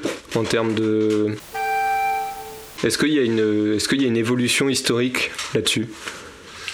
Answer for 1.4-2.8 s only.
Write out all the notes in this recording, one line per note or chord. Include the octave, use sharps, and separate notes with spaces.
A4 G5